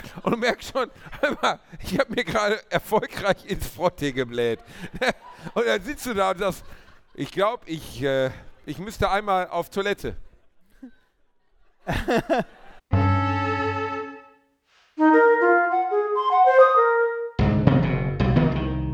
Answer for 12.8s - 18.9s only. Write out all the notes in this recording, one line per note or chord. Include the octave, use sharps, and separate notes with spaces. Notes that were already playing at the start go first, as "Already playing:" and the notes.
G2 C#4 A4
D#4
A#4
F4
F#5
G#4
C6
F#5
C5
D#6
A#4
C2 G#2 D3
C3 E3 B3
F#1 B2
B1 G3
D2 D#3 A#3 B3
C2 D#3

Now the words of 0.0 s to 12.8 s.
und du merkst schon, ich habe mir gerade erfolgreich ins Frottee gebläht. Und dann sitzt du da und sagst, ich glaube, ich, äh, ich müsste einmal auf Toilette.